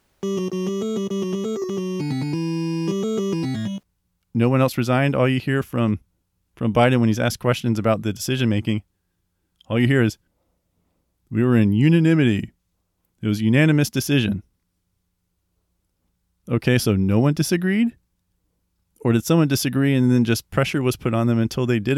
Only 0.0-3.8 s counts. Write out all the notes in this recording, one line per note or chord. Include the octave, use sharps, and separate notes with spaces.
G3 G4
F#3 F#4
F#3 F#4
G3 G4
A3 A4
G3 G4
G3 G4
F#3 F#4
G3 G4
A3 A4
G4
F#4
G3 G4
F#3 F#4
D3 D4
C3 C4
D3 D4
E3 E4
G3 G4
A3 A4
G3 G4
E3 E4
C3 C4
A2 A3
G3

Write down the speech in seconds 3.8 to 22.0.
no one else resigned. All you hear from, from Biden when he's asked questions about the decision making, all you hear is, we were in unanimity. It was unanimous decision. Okay, so no one disagreed? Or did someone disagree and then just pressure was put on them until they did